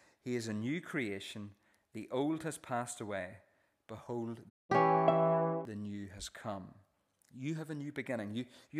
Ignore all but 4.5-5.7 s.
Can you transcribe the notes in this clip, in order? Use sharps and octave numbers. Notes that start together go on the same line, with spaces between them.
E3 C#4 G4
E5